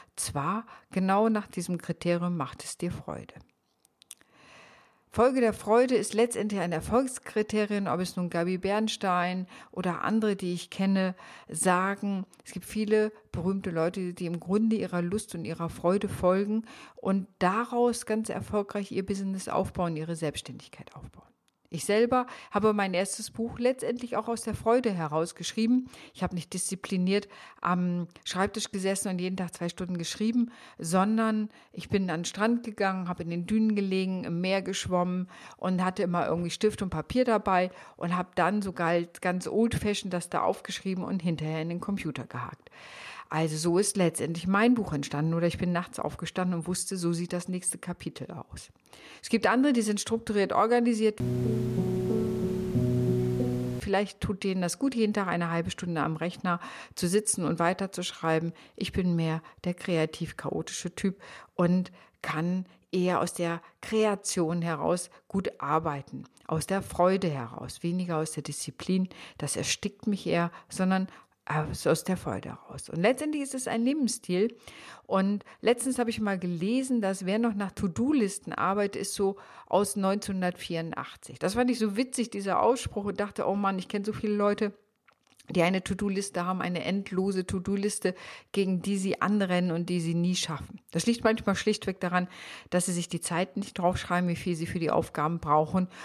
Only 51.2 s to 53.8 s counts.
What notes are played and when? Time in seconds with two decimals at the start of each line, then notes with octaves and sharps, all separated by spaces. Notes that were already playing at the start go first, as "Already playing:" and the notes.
Already playing: B2 F#3 A3
51.45 A3
51.77 F#3
52.10 A3
52.42 F#3
52.75 B2
53.07 F#3
53.40 B3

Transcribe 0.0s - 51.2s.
zwar genau nach diesem Kriterium macht es dir Freude. Folge der Freude ist letztendlich ein Erfolgskriterium, ob es nun Gabi Bernstein oder andere, die ich kenne, sagen. Es gibt viele berühmte Leute, die im Grunde ihrer Lust und ihrer Freude folgen und daraus ganz erfolgreich ihr Business aufbauen, ihre Selbstständigkeit aufbauen. Ich selber habe mein erstes Buch letztendlich auch aus der Freude heraus geschrieben. Ich habe nicht diszipliniert am Schreibtisch gesessen und jeden Tag zwei Stunden geschrieben, sondern ich bin an den Strand gegangen, habe in den Dünen gelegen, im Meer geschwommen und hatte immer irgendwie Stift und Papier dabei und habe dann sogar ganz old-fashioned das da aufgeschrieben und hinterher in den Computer gehakt. Also so ist letztendlich mein Buch entstanden oder ich bin nachts aufgestanden und wusste, so sieht das nächste Kapitel aus. Es gibt andere, die sind strukturiert organisiert.